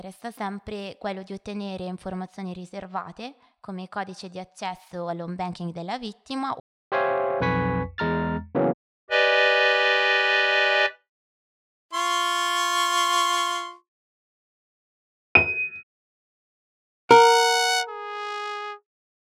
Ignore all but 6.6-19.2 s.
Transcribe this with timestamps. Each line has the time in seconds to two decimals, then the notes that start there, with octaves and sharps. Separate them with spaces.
6.92 G4 C5 C#5 E5 F5 G#5
7.41 B1 F2 B4 G#5 C#6 B6
7.98 E2 G#3 A#5 F6 A6
8.55 C#3 E3 F#3 A#3 B3 C#4
9.10 G4 B4 D5 D#5 G#5
11.94 F4 C6 C#6
15.35 D#7
17.11 A#4 F#5
17.89 G#4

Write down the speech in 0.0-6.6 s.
resta sempre quello di ottenere informazioni riservate, come il codice di accesso all'home banking della vittima,